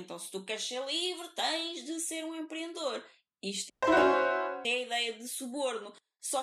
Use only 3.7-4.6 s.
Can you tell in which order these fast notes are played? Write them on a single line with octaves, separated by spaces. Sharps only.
C5 E4 F#4 C#4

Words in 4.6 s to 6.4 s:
é a ideia de suborno. Só